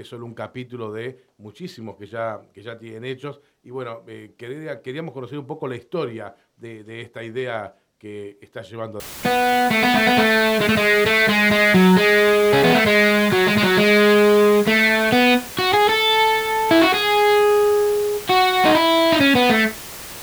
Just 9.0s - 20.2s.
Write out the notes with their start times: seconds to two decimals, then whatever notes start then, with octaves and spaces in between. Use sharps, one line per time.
9.25 B3
9.70 A3
9.83 B3
9.95 A3
10.07 B3
10.18 A3
10.61 G#3
10.69 A3
10.77 G#3
11.06 A3
11.29 G#3
11.52 G#3
11.74 F#3
11.97 G#3
12.53 C#4
12.64 B3
12.75 A3
12.86 G#3
13.32 F#3
13.47 G#3
13.57 G#3
13.62 F#3
13.77 G#3
14.67 A3
15.12 B3
15.59 F#4
15.73 G#4
15.89 A4
16.71 E4
16.81 F#4
16.94 G#4
18.30 F#4
18.65 D#4
18.75 E4
19.12 D#4
19.21 C#4
19.35 B3
19.50 A3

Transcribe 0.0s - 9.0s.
es solo un capítulo de muchísimos que ya, que ya tienen hechos. Y bueno, eh, queríamos conocer un poco la historia de, esta idea que estás llevando